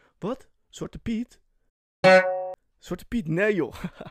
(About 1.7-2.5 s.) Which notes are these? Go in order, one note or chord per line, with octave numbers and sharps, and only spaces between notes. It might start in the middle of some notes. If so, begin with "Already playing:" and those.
F#3